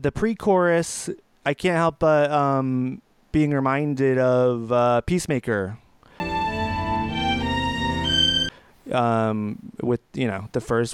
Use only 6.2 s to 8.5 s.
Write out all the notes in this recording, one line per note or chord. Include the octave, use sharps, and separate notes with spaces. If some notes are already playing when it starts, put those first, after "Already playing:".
Already playing: F2 E3 G3 D4 A5
G1 F2 D3 A3 E4
E2 C3 E3 A#3 G5
A#5
E2 C3 E3
G6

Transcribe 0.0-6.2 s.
the pre-chorus, I can't help but um, being reminded of uh, Peacemaker.